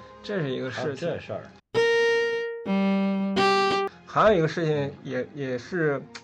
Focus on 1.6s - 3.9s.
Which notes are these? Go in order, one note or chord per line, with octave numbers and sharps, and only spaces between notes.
A#4
G3
G4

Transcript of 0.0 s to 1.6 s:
这是一个事情。这事儿，